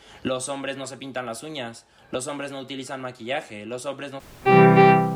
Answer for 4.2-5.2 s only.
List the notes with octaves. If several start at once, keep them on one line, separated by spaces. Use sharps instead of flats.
C3 E3 G3 G4
G4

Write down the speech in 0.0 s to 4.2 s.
los hombres no se pintan las uñas, los hombres no utilizan maquillaje, los hombres no